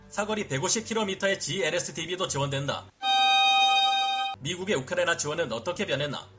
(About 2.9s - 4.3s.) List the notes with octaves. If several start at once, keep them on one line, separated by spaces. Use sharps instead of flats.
G5 D#6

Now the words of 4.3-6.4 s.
미국의 우크라이나 지원은 어떻게 변했나?